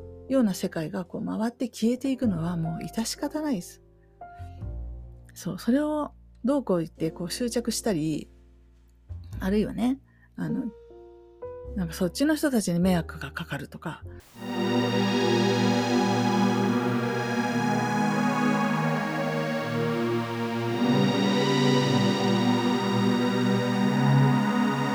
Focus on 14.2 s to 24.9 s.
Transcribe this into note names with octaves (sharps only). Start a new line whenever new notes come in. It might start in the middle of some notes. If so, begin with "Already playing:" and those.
A#2 G3 B3 A#5
G#5
A#2 G3 B3
B2 A#3
G#5
D#3 G#3 B3
C#5
D#3 A#3 C#5
A#2 A#3
C#3 G3 B3 A#5
B5
A#2 G3 B3 A#5
A#5
B2 G3 B3 A#5
C#3 G#3 B3
A#5